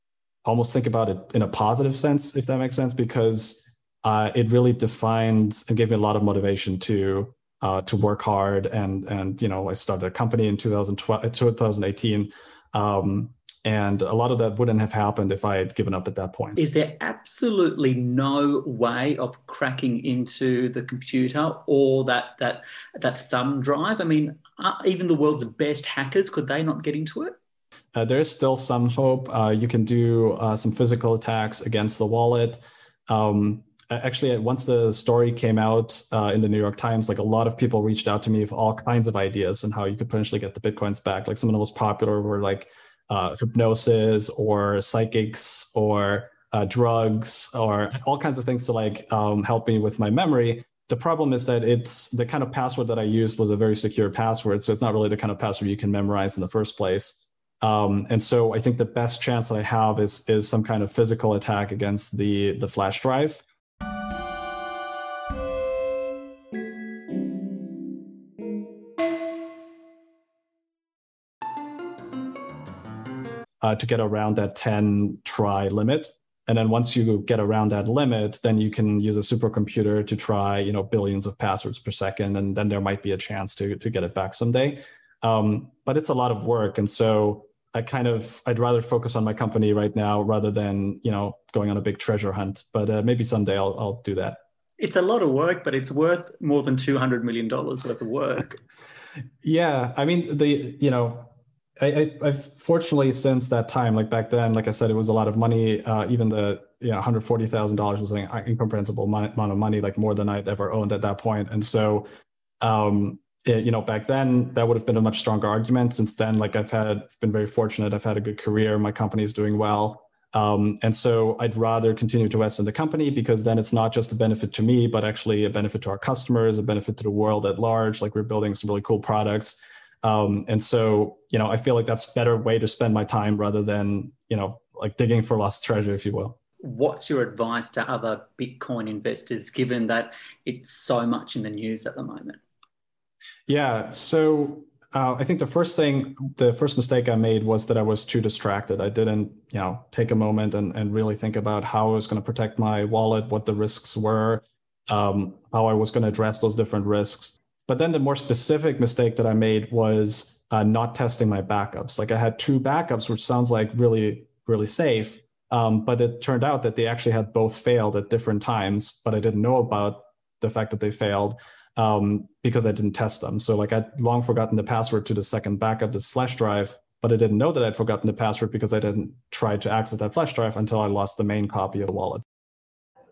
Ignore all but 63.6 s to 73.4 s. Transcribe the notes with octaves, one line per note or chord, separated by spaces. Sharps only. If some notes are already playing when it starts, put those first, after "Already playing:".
G#3 D5 F#5
E4 F4 G5
C#4 C5 E5
A3 F#4 G#6 B6
E3 F#3 G3 C4 D4 E4
G#3 E4 A#4
E4 E5
A5
D4
F4
B1
C4
C#5
D2
F#2
A2
C3
A#3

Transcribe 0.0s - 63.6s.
almost think about it in a positive sense, if that makes sense, because uh, it really defined and gave me a lot of motivation to uh, to work hard. And and you know, I started a company in 2012, 2018. Um, and a lot of that wouldn't have happened if I had given up at that point. Is there absolutely no way of cracking into the computer or that that that thumb drive? I mean, uh, even the world's best hackers could they not get into it? Uh, there is still some hope. Uh, you can do uh, some physical attacks against the wallet. Um, actually, once the story came out uh, in the New York Times, like a lot of people reached out to me with all kinds of ideas on how you could potentially get the bitcoins back. Like some of the most popular were like uh, hypnosis or psychics or uh, drugs or all kinds of things to like um, help me with my memory. The problem is that it's the kind of password that I used was a very secure password, so it's not really the kind of password you can memorize in the first place. Um, and so I think the best chance that I have is is some kind of physical attack against the the flash drive